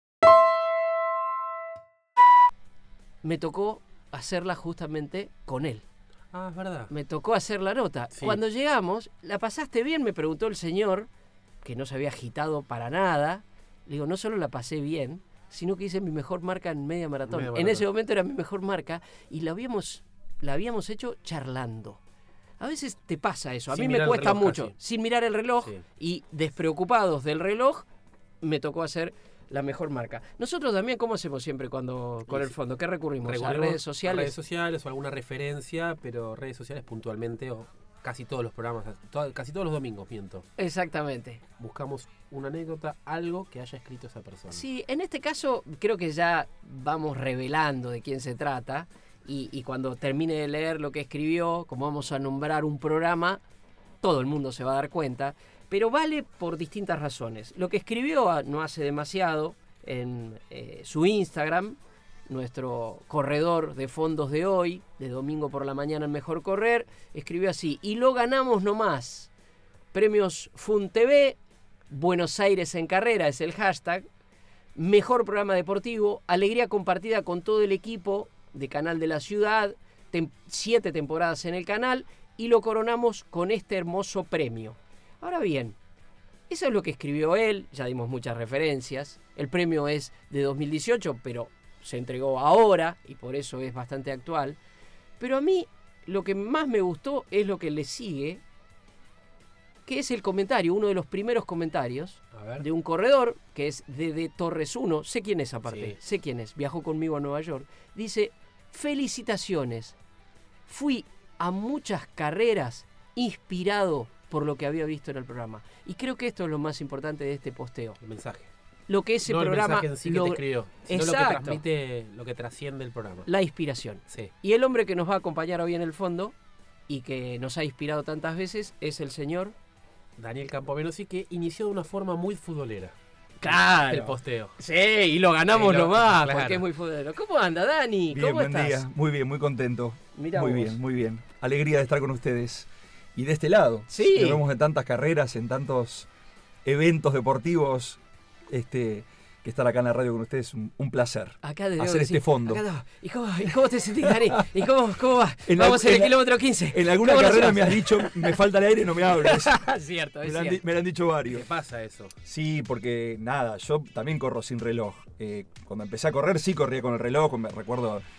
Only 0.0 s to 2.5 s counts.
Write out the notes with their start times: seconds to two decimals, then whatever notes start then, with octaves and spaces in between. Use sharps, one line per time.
0.23 E5 C6
2.17 B5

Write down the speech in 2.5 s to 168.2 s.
me tocó hacerla justamente con él. Ah, es verdad. Me tocó hacer la nota. Sí. Cuando llegamos, ¿la pasaste bien? Me preguntó el señor, que no se había agitado para nada. Le digo, no solo la pasé bien, sino que hice mi mejor marca en media maratón. Media En ese momento era mi mejor marca y la habíamos, la habíamos hecho charlando. A veces te pasa eso, a Sin mí me cuesta reloj mucho. casi. Sin mirar el reloj Sí. y despreocupados del reloj, me tocó hacer la mejor marca. Nosotros también, ¿cómo hacemos siempre cuando con el fondo? ¿Qué recurrimos? ¿A Recurrimos redes sociales? redes sociales o alguna referencia, pero redes sociales puntualmente o casi todos los programas, casi todos los domingos, miento. Exactamente. Buscamos una anécdota, algo que haya escrito esa persona. Sí, en este caso creo que ya vamos revelando de quién se trata y, y cuando termine de leer lo que escribió, como vamos a nombrar un programa, todo el mundo se va a dar cuenta, pero vale por distintas razones. Lo que escribió ah, no hace demasiado en eh, su Instagram, nuestro corredor de fondos de hoy, de domingo por la mañana en Mejor Correr, escribió así, y lo ganamos nomás. Premios Fun TV, Buenos Aires en carrera es el hashtag, mejor programa deportivo, alegría compartida con todo el equipo de Canal de la Ciudad, siete temporadas en el canal y lo coronamos con este hermoso premio. Ahora bien, eso es lo que escribió él, ya dimos muchas referencias, el premio es de 2018, pero se entregó ahora y por eso es bastante actual, pero a mí lo que más me gustó es lo que le sigue, que es el comentario, uno de los primeros comentarios, de un corredor que es de Torres 1, sé quién es aparte, Sí. sé quién es, viajó conmigo a Nueva York, dice, felicitaciones, fui a muchas carreras inspirado por lo que había visto en el programa. Y creo que esto es lo más importante de este posteo. El mensaje. Lo que ese no programa... el mensaje en sí que lo- te escribió, sino lo que transmite, lo que trasciende el programa. la inspiración. Sí. Y el hombre que nos va a acompañar hoy en el fondo y que nos ha inspirado tantas veces es el señor... Daniel Campomenosi que inició de una forma muy futbolera. Claro. El posteo. Sí, y lo ganamos lo- nomás, claro. porque es muy futbolero. ¿Cómo anda, Dani? Bien, ¿Cómo buen estás? día. Muy bien, muy contento. Mirá muy vos. bien, muy bien. Alegría de estar con ustedes. Y de este lado. Sí. Nos vemos en tantas carreras, en tantos eventos deportivos. Este, que estar acá en la radio con ustedes es un, un placer. Acá Hacer decir, este fondo. acá. ¿Y, cómo, ¿Y cómo te sentís, Dani? ¿Y cómo, cómo va? En Vamos la- en el la- kilómetro 15. En alguna ¿Cómo lo carrera me has dicho, me falta el aire, no me hables. es cierto, me, es lo han, cierto. me lo han dicho ¿Qué varios. pasa eso? Sí, porque nada, yo también corro sin reloj. Eh, cuando empecé a correr sí corría con el reloj, me recuerdo